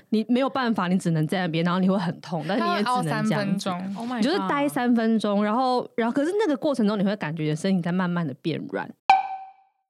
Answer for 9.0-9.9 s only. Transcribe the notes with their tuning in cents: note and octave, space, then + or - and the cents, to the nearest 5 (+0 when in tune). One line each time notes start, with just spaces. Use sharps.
G5 -30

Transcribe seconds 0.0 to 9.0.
你没有办法，你只能在那边，然后你会很痛，但是你也只能这样子，分钟。oh、你就是待三分钟，然后，然后，可是那个过程中，你会感觉你的身体在慢慢的变软。